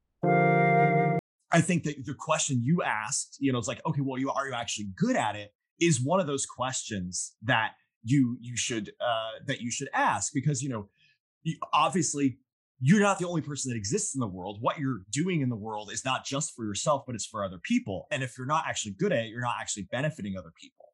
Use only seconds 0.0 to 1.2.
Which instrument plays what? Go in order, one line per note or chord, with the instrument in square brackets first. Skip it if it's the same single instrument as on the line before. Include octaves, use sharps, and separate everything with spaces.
[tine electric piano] D3 F3 [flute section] G4 A#4 F5
[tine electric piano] D#3